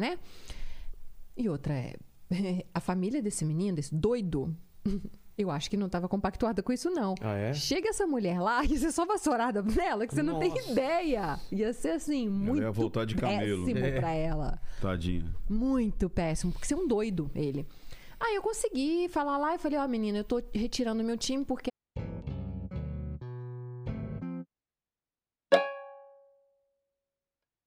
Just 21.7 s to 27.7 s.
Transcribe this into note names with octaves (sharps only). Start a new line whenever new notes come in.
D1 G1 E3
C2 F#2
D2 B2 F#3
B2
D1 G#1 C3 A3
F3 C4
C#5 D5 F5 G5 G#5